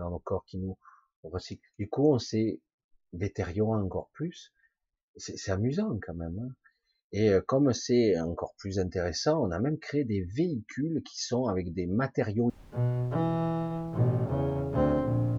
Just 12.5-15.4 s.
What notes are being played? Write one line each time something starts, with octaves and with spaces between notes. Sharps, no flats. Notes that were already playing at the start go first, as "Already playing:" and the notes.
B2
E3
A1 B2
E2 C#3
D2 C4
A#1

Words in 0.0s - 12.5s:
a dans nos corps qui nous Du coup, on s'est détérioré encore plus. C'est amusant quand même. Hein. Et euh, comme c'est encore plus intéressant, on a même créé des véhicules qui sont avec des matériaux